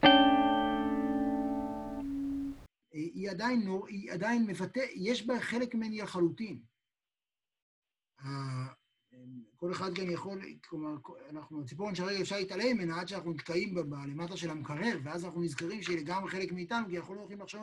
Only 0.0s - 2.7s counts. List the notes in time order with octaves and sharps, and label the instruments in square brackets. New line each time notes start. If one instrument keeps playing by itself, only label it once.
[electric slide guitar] A3 D4 G5 [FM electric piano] C#4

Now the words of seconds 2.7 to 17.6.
היא עדיין, היא עדיין מבטא, יש בה חלק ממני לחלוטין. כל אחד גם יכול, כלומר, אנחנו, הציפורן של הרגל אפשר להתעלם ממנה עד שאנחנו נתקעים למטה של המקרר, ואז אנחנו נזכרים שהיא לגמרי חלק מאיתנו, כי אנחנו לא יכולים לחשוב